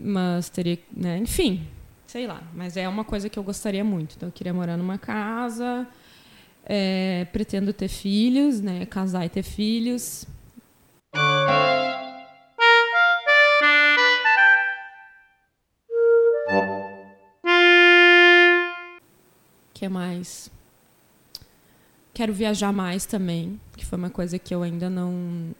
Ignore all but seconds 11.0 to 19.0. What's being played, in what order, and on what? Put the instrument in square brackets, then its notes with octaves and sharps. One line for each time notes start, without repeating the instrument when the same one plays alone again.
[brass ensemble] D3 C#5 [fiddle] D6 [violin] F#6
[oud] C4 [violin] E5 [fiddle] F5
[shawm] A#4
F5
D5
D4
B4
A5
G5
[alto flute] A#4
D5
[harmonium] G2 A5
[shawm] F4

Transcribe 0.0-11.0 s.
Mas teria, né? Enfim, sei lá. Mas é uma coisa que eu gostaria muito. Então, eu queria morar numa casa, é, pretendo ter filhos, né? Casar e ter filhos.